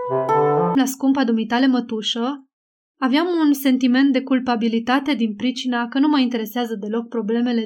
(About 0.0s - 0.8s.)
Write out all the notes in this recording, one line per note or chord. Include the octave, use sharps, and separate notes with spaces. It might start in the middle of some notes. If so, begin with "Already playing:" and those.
Already playing: B4
C3
D3 A4
F3